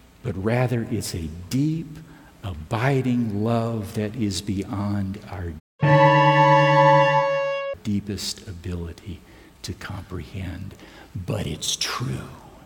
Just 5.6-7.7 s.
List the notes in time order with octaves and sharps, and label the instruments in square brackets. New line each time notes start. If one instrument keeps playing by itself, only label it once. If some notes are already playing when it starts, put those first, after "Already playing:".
[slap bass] D3 D#3 [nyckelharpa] C#5 [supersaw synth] A5 B5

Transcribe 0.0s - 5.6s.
but rather it's a deep, abiding love that is beyond our